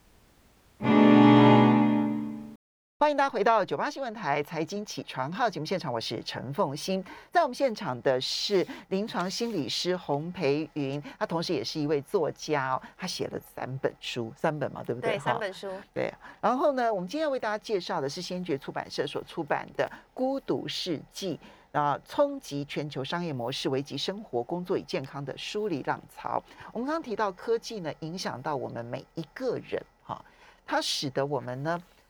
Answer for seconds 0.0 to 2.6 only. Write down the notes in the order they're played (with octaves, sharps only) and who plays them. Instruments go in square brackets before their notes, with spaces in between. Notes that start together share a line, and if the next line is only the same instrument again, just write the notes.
[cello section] B2 D3 A3 D4 D#4 G#4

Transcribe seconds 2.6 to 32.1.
欢迎大家回到九八新闻台财经起床号节目现场，我是陈凤欣。在我们现场的是临床心理师洪培云，他同时也是一位作家哦，他写了三本书，三本嘛，对不对？对，三本书。对。然后呢，我们今天要为大家介绍的是先觉出版社所出版的《孤独世纪》啊，冲击全球商业模式，危及生活、工作与健康的梳理浪潮。我们刚刚提到科技呢，影响到我们每一个人哈，它使得我们呢。